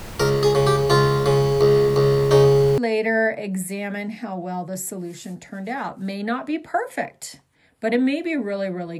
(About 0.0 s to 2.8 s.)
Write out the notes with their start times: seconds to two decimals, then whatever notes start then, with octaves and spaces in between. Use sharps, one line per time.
0.20 C#2 A#4
0.43 G#4
0.55 C#3
0.67 G4
0.90 C#2 F4
1.26 C#3
1.61 C#2
1.96 C#2
2.31 C#3 D#4